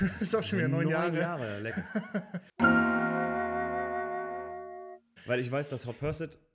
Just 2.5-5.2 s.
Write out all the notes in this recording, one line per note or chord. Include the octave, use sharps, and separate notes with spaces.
E2 A#3 C4 E4 F#4 D#5 F5 F6